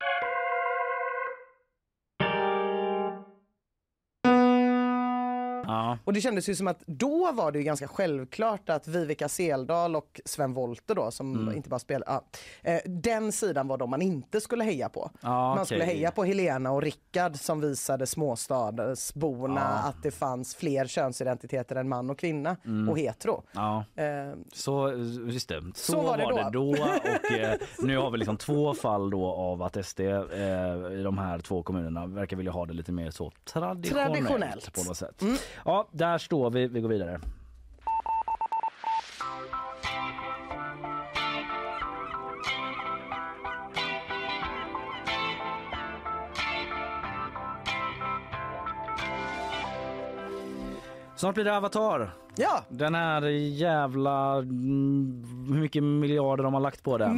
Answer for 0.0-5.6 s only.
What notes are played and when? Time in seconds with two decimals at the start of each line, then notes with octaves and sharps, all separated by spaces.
0.01 C#5 F5 F#5 G#5
0.22 B4 C5
2.20 G3 G#3 G4 A#4 D5
4.24 B3